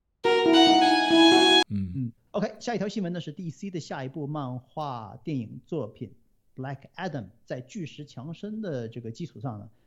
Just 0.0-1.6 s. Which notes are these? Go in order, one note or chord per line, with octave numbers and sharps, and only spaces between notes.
F#4 A#4
E4
F#5
D#4
G#5
E4 G#5
F#4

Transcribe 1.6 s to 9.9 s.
嗯嗯，OK，下一条新闻呢是 DC 的下一部漫画电影作品《Black Adam》在巨石强森的这个基础上呢